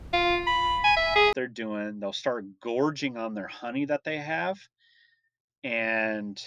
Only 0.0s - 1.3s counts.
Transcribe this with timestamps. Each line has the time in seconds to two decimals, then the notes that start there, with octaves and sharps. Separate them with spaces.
0.13 F4
0.47 B5
0.84 G#5
0.96 E5
1.15 G#4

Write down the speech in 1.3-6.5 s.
they're doing. They'll start gorging on their honey that they have, and